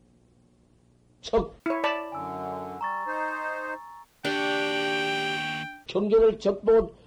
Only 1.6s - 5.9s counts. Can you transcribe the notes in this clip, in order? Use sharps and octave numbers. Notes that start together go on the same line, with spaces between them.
E4 C#5
D5 A5 B5
F#2 D3 G#5 E6
G3 A#5 C#6 A6
D#4 C5
D#2 D4 F#4 G4 G5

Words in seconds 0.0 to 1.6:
적,